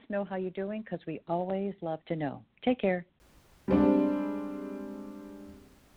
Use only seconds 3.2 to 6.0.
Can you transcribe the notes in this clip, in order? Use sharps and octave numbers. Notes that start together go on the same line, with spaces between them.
G3 G#3 C4 D4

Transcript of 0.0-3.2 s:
know how you're doing because we always love to know. Take care.